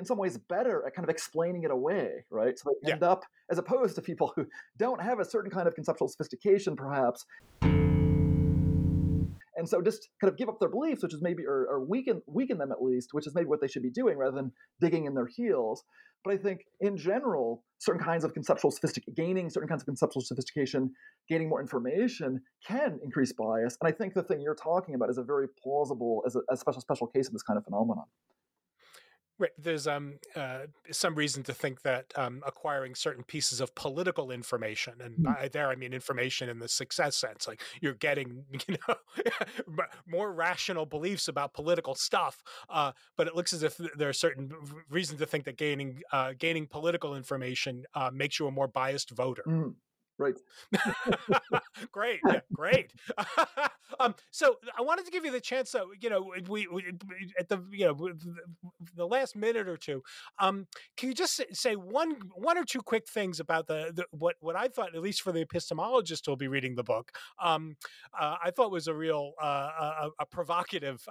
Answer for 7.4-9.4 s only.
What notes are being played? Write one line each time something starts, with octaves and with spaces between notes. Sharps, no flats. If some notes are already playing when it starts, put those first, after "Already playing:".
G1 F2 D3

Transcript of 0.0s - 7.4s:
some ways better at kind of explaining it away, right? So they end up, as opposed to people who don't have a certain kind of conceptual sophistication, perhaps,